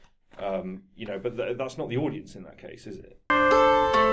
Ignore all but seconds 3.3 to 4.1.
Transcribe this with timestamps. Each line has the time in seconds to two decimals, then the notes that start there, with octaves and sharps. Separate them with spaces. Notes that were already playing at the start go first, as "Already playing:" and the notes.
Already playing: D4 C5
3.51 A4
3.94 A3